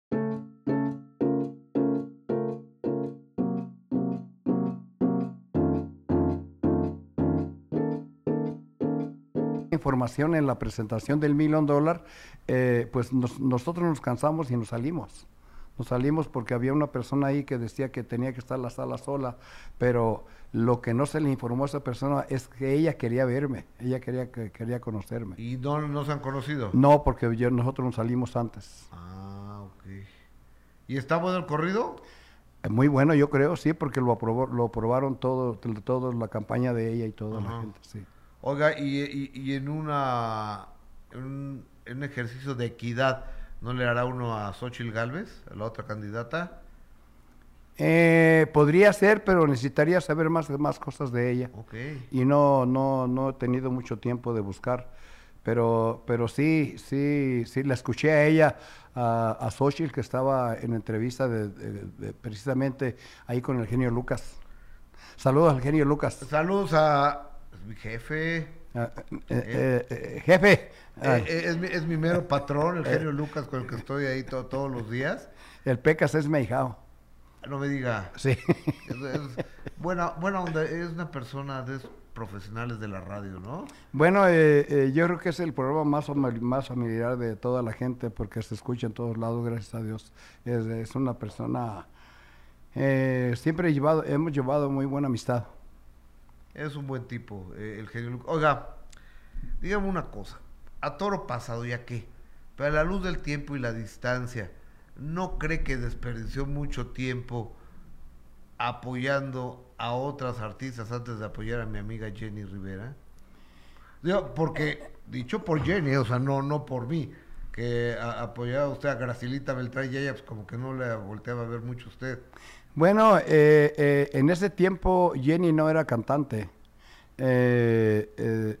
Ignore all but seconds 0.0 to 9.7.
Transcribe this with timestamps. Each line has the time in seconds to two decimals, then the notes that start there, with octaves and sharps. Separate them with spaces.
0.11 C#3 A3 C#4 A4
0.67 C#3 A3 C#4 A4
1.21 C#3 A3 C#4 F4 A#4
1.75 C#3 A3 C#4 F4 A#4
2.29 C#3 A3 C#4 F4 A#4
2.84 C#3 A3 C#4 F4 A#4
3.38 C3 F#3 A#3
3.91 C3 F#3 A#3
4.46 C3 F#3 A#3
5.01 C3 F#3 A#3
5.55 F2 D#3 A3 C#4 F4
6.09 F2 D#3 A3 C#4 F4
6.63 F2 D#3 A3 C#4 F4
7.18 F2 D#3 A3 C#4 F4
7.72 D#3 A#3 C#4 A4
8.27 D#3 A#3 C#4 A4
8.81 D#3 A#3 C#4 A4
9.35 D#3 A#3 C#4 A4